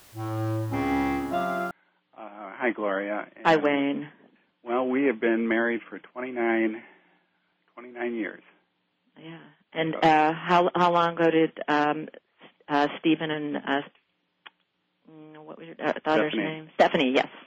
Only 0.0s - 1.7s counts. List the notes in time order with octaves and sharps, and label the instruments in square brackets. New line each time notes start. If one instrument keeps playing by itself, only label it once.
[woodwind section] A2
C#2 C#3 C4 C#4
F#3 F4 G4 E5 F5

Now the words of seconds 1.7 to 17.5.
Uh, hi, Gloria. And, hi, Wayne. Well, we have been married for 29, 29 years. Yeah. And uh, how how long ago did um, uh, Stephen and uh, mm, what was your uh, daughter's Stephanie. name? Stephanie. Yes.